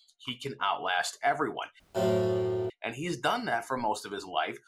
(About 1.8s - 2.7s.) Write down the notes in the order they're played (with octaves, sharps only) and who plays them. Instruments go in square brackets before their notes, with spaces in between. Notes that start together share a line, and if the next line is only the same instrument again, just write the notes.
[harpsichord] F#2 A2 F3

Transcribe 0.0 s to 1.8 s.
He can outlast everyone.